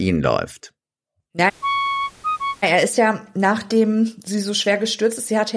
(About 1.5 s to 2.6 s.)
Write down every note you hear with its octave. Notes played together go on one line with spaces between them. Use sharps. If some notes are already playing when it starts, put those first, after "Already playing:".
C#6
D#6
C#6